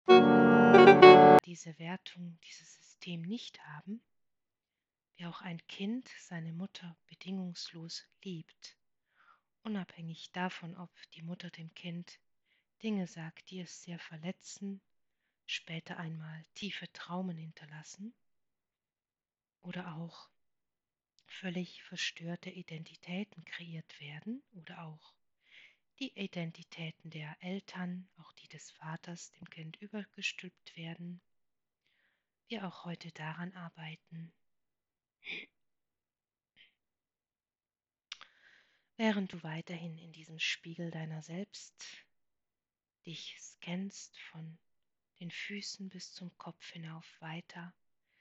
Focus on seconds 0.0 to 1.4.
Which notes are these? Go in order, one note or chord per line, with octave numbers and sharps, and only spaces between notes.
G2 D3 F#3 A#3 F#4
G4
F#4
G4
G2 D3 F#3 A#3 F#4